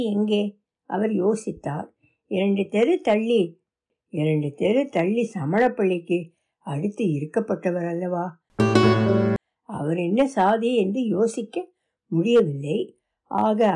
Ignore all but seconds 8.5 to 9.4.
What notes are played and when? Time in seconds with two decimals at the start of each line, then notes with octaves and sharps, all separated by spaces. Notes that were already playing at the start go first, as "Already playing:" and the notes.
8.59 A2 G4
8.75 F#4
8.83 A2
9.06 G3